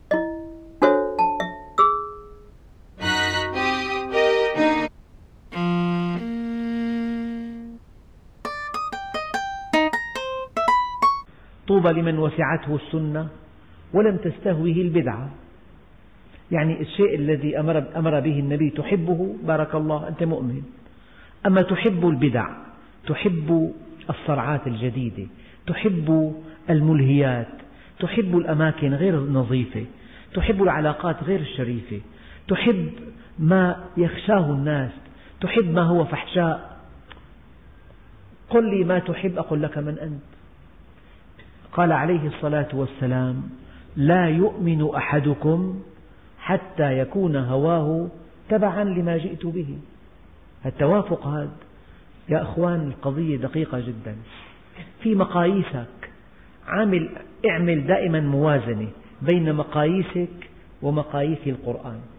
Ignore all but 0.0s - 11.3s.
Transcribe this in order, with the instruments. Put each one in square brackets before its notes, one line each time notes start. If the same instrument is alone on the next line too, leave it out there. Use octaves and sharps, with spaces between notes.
[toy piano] E4 D#5
D4 F#4 A4 C5 C#5 E5
A5
E5
G#4 E6
[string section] F#2 D#4 F#4 A#5 F#6 B6
C4 G4 D#6
G4 A#4 D#5
D3 A#3 D#4
[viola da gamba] F3
A#3
[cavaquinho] D5
D#6
G5
D#5
G5
D#4
A#5
C5
E5
B5
C#6